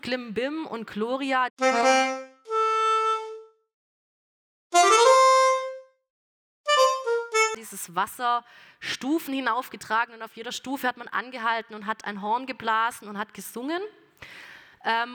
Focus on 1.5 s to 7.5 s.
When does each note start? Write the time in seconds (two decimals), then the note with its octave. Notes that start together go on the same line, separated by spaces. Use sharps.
1.61 C4
1.72 A#3
1.83 C4
2.48 A4
4.74 F4
4.83 G4
4.90 A4
4.97 A#4
5.05 C5
6.68 D5
6.77 C5
7.06 A#4
7.34 A4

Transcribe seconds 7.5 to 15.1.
dieses Wasser Stufen hinaufgetragen und auf jeder Stufe hat man angehalten und hat ein Horn geblasen und hat gesungen. Ähm,